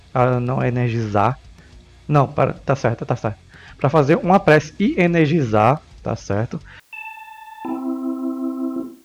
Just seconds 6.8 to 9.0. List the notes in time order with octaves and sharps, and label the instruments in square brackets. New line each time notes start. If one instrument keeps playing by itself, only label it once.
[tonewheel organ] A5
C4 E4